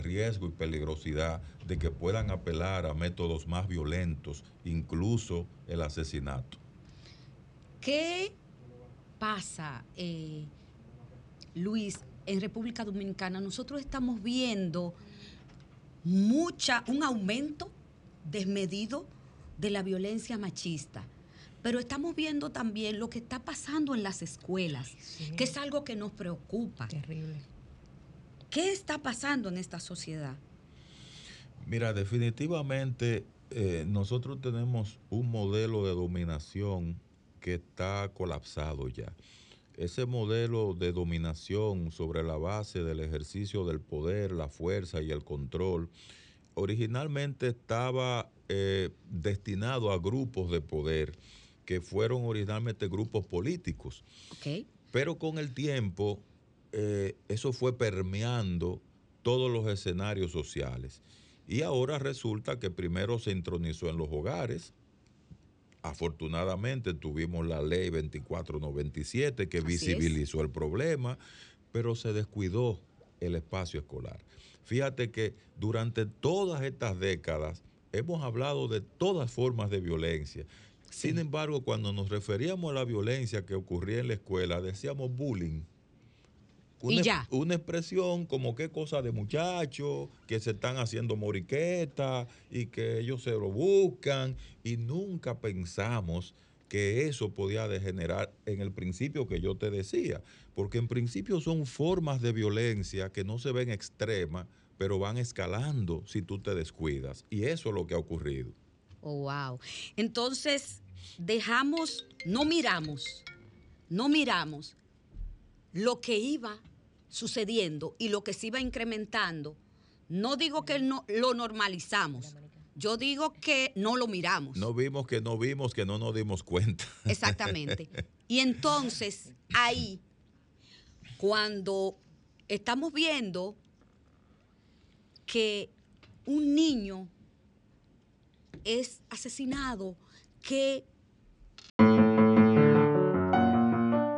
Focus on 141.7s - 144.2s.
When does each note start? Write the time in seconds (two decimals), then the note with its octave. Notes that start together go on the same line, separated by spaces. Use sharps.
141.79 A2
141.98 A2
142.18 A2
142.37 A2
142.56 D3
142.75 D3
142.95 F#3
143.14 F#2
143.33 A#2 F#5
143.53 A#2
143.72 A#2
143.92 D4